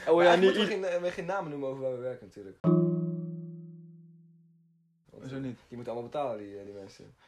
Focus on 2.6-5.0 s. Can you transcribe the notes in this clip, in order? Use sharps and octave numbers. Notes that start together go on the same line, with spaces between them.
E3 F#3 D#4 F4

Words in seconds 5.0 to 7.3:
Want, Zo niet. Je moet allemaal betalen, die, eh, die mensen.